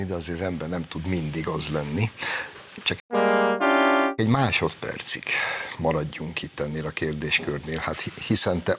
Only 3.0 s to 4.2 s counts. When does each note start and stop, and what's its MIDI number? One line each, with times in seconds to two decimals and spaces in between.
3.12 3.54 55
3.12 3.54 56
3.12 3.54 58
3.60 4.07 61
3.60 4.07 62
3.60 4.07 64
3.60 4.07 65
3.60 4.07 67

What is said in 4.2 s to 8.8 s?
egy másodpercig maradjunk itt ennél a kérdéskörnél, hát hiszen te